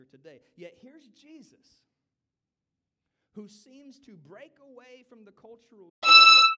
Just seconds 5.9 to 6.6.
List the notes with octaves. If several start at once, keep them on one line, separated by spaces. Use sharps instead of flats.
E6